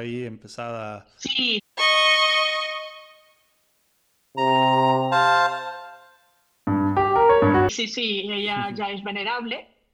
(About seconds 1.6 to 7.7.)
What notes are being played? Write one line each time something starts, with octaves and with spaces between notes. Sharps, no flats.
D#5 C#6
C3 A#5
C5 F5 A5
G2
G4
A#4
C#5
G2
F#4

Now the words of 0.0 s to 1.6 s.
ahí empezada. Sí,